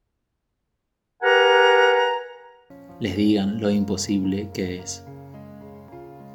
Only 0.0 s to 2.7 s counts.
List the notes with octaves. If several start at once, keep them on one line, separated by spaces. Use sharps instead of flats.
G4 A#4 B4 F#5 G#5 A#5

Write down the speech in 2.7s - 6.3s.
les digan lo imposible que es.